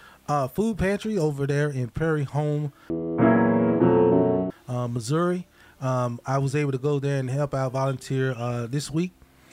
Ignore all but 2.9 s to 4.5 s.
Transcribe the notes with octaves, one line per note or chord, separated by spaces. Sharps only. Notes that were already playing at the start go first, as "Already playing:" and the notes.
Already playing: E2
A#2 F#3 A#3 C#4 E4
F2 B2 F#3 A3
F#2